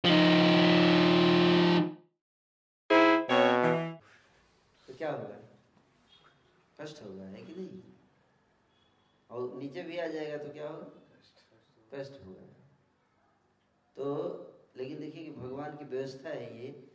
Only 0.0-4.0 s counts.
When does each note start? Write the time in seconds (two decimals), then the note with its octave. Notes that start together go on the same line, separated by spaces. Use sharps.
0.05 F3 D#4
2.91 D#3 E4 G#4 C5
3.29 B2 C4 C#5
3.63 E3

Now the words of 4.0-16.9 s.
तो क्या होगा? कष्ट होगा, है कि नहीं? और नीचे भी आ जाएगा तो क्या होगा? कष्ट होगा। तो लेकिन देखिए कि भगवान की व्यवस्था है ये